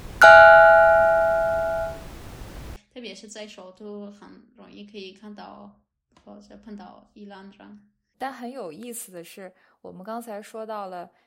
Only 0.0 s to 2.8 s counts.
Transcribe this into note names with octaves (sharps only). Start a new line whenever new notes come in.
E5 G#5 F6 F#6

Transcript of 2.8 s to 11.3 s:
特别是在首都很容易可以看到或者碰到伊朗人。但很有意思的是，我们刚才说到了，